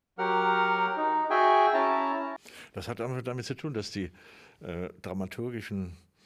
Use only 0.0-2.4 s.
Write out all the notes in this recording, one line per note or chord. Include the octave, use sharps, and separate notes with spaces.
F#3 G4 A#4 F#5 F6
D#4
F#4 G#4 E5 G5 G#5
C#4 E4 A5 A#5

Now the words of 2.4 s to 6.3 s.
Das hat einfach damit zu tun, dass die äh, dramaturgischen